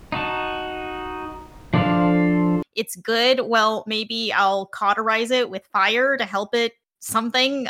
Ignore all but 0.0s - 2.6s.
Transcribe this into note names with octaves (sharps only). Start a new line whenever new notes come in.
D#4 F#4 A5
F3 D4 A4 C5 F5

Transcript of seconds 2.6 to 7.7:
It's good. Well, maybe I'll cauterize it with fire to help it something.